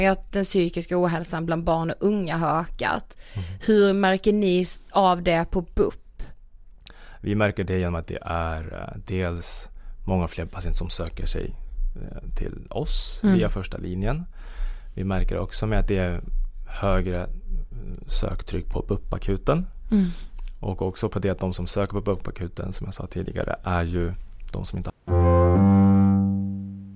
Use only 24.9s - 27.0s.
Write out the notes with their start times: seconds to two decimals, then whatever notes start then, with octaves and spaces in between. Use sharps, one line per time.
25.10 F2
25.55 G2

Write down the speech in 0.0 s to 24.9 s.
ju att den psykiska ohälsan bland barn och unga har ökat. Hur märker ni av det på BUP? Vi märker det genom att det är eh, dels många fler patienter som söker sig eh, till oss Mm. via första linjen. Vi märker också med att det är högre eh, söktryck på BUP-akuten Mm. och också på det att de som söker på BUP-akuten som jag sa tidigare är ju de som inte